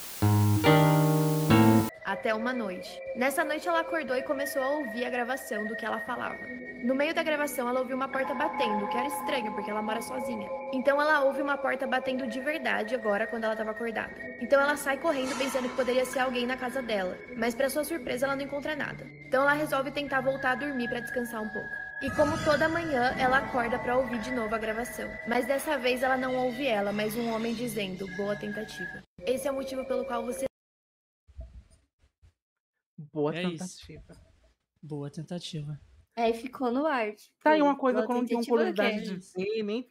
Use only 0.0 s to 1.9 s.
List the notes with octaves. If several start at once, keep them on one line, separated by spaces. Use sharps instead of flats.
G#2
D#3 D4 G4 A#4
A2 A#3 C4 A4 C#5